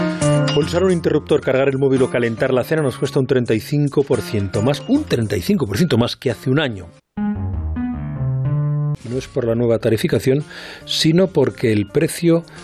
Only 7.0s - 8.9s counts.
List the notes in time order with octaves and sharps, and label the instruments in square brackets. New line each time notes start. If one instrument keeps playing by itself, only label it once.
[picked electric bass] G#3
F#2
D#2
B3
D2
C3
D3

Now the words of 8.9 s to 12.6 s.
no es por la nueva tarificación, sino porque el precio